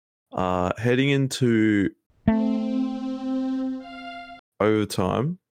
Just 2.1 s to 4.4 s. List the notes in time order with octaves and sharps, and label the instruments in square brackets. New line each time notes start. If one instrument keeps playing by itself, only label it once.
[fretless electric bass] A3 [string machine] C4
[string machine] F5